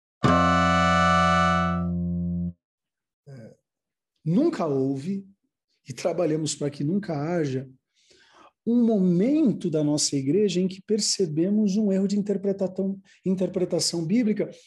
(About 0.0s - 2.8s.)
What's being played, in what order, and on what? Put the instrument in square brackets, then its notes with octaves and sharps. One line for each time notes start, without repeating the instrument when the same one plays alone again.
[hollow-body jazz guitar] C2 F2 [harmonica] D5 E5 F#5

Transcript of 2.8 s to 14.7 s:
É, nunca houve, e trabalhamos para que nunca haja, um momento da nossa igreja em que percebemos um erro de interpretação, interpretação bíblica